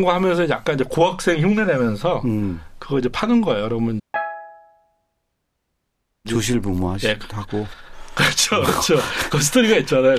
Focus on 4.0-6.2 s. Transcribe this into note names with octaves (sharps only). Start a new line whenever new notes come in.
E5 G#5